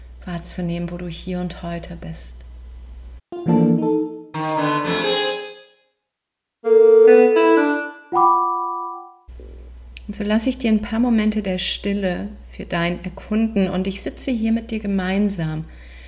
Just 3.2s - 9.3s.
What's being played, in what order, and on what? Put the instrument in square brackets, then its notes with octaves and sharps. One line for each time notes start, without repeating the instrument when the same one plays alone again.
[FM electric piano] F4
E3 F3 A#3 D4 A4
D#4 A4
[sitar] D#3
D3 B3
F2 C3 A3
C4 G#4
[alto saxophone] A#3 [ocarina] A4
[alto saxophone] B3
E4
D4
[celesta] F4 F#5 G5 B5 D6